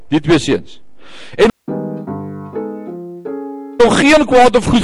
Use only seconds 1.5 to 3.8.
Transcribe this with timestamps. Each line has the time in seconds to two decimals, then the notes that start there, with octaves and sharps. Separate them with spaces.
1.68 D#3 G3 G#3 B3
2.07 G2 D3
2.53 G#3 B3 D#4 A4
2.87 F3
3.25 C#4 G#4 A4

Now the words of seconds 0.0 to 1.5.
die twee seuns. En